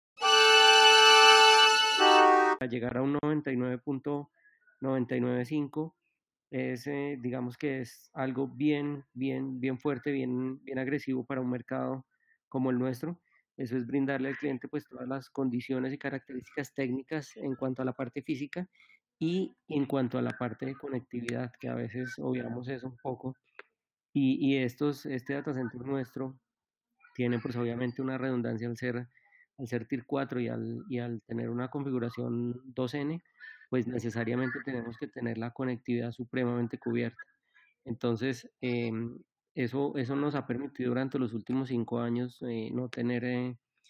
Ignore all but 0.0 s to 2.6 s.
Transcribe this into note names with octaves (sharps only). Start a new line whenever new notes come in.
A4 G5 D6 E6 F#6
D#4 F#4 G4